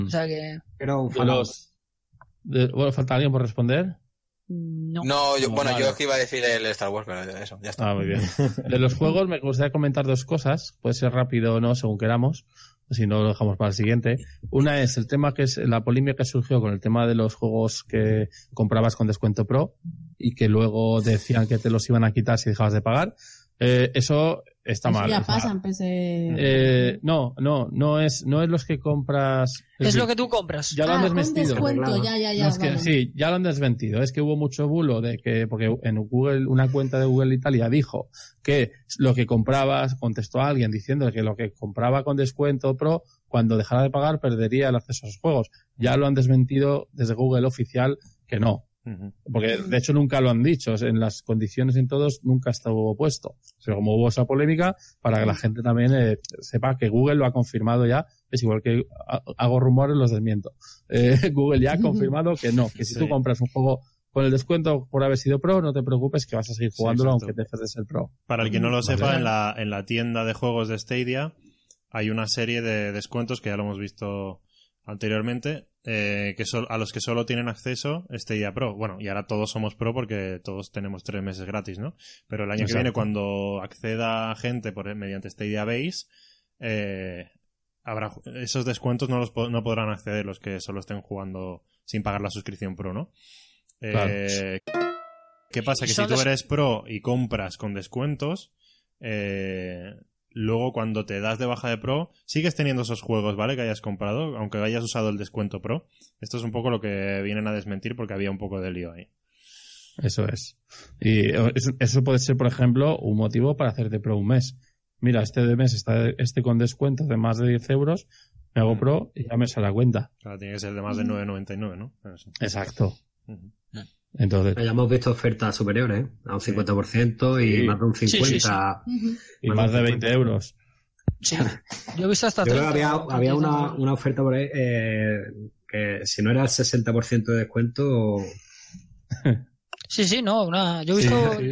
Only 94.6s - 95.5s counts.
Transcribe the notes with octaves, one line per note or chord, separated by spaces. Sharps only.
D#5
F4
E5